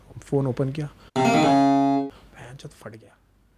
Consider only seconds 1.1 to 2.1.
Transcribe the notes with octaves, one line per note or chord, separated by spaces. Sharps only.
C3
A#3
D#3
C#3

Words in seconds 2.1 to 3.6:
बहन चौथ फट गया।